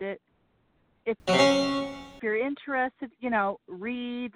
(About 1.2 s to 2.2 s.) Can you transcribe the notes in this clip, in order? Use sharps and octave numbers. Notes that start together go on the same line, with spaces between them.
F#3
C3
C#4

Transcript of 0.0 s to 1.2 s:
it. If